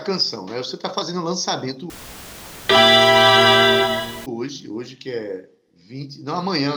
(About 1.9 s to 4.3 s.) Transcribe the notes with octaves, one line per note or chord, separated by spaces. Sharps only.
A#2 G4 E5 G5 B5 G#6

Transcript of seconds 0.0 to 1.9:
à canção, né? Você está fazendo lançamento